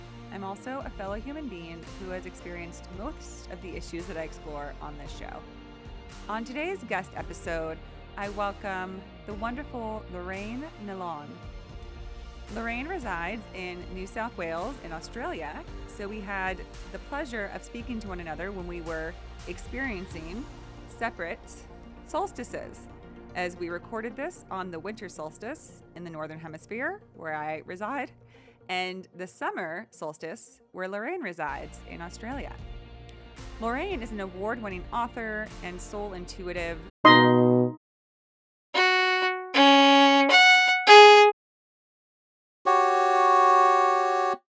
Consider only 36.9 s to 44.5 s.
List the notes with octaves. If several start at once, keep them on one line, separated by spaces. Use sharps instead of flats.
B2 D#4 D#5 C6
F#4
C#4
F#5
G#4
F#4 G4 C#5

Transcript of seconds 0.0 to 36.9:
I'm also a fellow human being who has experienced most of the issues that I explore on this show. On today's guest episode, I welcome the wonderful Lorraine Nilon. Lorraine resides in New South Wales in Australia, so we had the pleasure of speaking to one another when we were experiencing separate solstices. As we recorded this on the winter solstice in the Northern Hemisphere, where I reside, and the summer solstice, where Lorraine resides in Australia. Lorraine is an award winning author and soul intuitive.